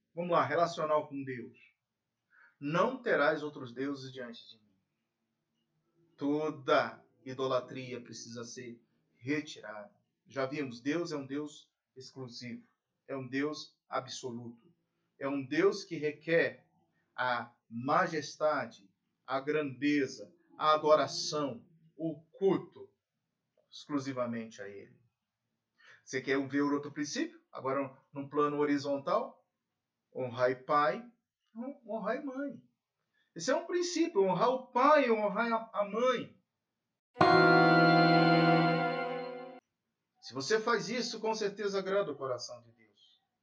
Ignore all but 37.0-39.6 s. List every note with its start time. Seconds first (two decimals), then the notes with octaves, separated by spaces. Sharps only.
37.21 E3 B3 C4 D#4 F4 F#4 F5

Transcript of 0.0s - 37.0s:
Vamos lá, relacional com Deus. Não terás outros deuses diante de mim. Toda idolatria precisa ser retirada. Já vimos, Deus é um Deus exclusivo, é um Deus absoluto, é um Deus que requer a majestade, a grandeza, a adoração, o culto exclusivamente a Ele. Você quer ver outro princípio? Agora, num plano horizontal, honrai pai, honrai mãe. Esse é um princípio, honrar o pai honrar a mãe.